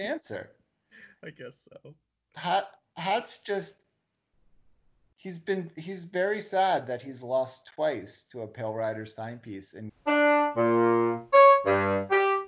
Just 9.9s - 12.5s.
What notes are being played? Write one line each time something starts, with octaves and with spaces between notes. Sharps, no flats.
D4
A#2
C#5
G2
G4